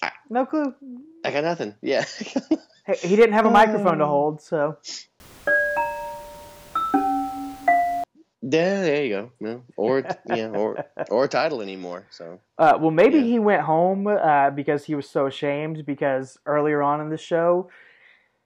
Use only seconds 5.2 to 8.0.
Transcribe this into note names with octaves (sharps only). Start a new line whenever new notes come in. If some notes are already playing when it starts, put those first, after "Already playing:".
D5
A#5
E6
C#4
F5